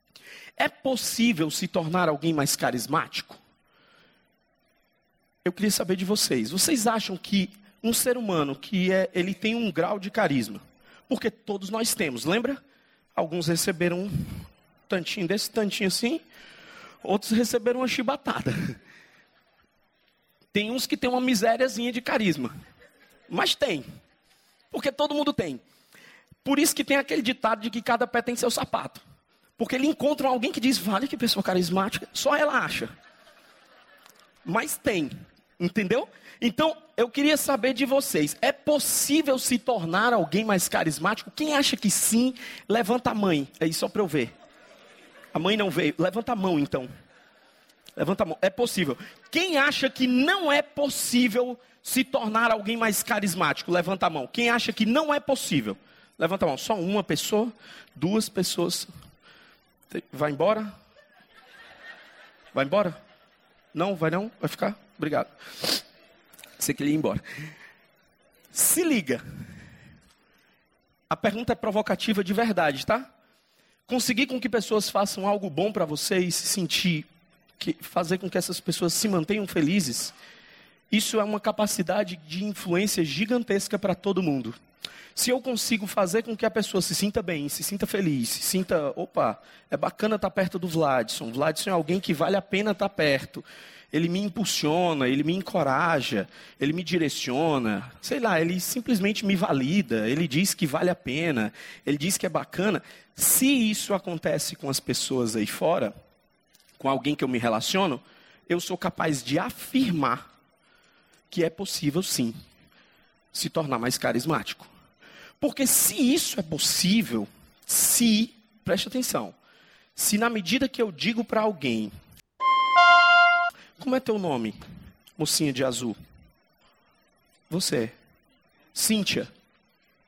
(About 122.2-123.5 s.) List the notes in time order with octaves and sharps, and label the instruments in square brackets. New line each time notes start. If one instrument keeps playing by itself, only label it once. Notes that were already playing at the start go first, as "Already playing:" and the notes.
[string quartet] C6
[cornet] F5